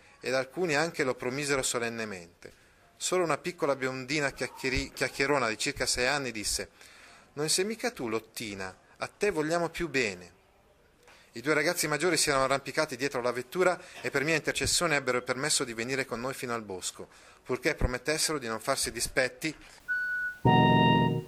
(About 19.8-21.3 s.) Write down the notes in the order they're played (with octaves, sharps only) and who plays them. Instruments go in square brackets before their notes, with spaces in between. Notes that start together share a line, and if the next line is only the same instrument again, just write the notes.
[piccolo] F#6
[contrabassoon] F1 [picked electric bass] B2 D#3 [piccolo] A#5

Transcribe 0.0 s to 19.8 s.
ed alcuni anche lo promisero solennemente. Solo una piccola biondina chiacchierona di circa sei anni disse Non sei mica tu, Lottina, a te vogliamo più bene. I due ragazzi maggiori si erano arrampicati dietro la vettura e per mia intercessione ebbero il permesso di venire con noi fino al bosco, purché promettessero di non farsi dispetti